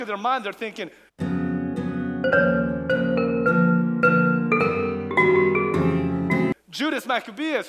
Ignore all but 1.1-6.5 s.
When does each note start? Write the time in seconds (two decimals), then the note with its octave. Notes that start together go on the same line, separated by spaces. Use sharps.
1.19 F2 C#3 F#3 B3
1.76 F2 C#3 F#3 B3
2.24 C5
2.32 D#2 C#3 F3 A#3 B4 C#5
2.90 D#2 C#3 F3 A#3 C5
3.17 A#4
3.46 D2 D3 F3 A#3 B4
4.03 D2 D3 F3 A#3 B4
4.52 A4
4.60 F#2 D#3 G3 B3 A#4
5.11 G4
5.17 F#2 D#3 G3 B3 F#4
5.36 G4
5.55 G#4
5.74 F2 C#3 E3 A3 C4 G4
6.30 C#3 E3 A3 C4 F#4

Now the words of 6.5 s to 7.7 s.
Judas Maccabeus,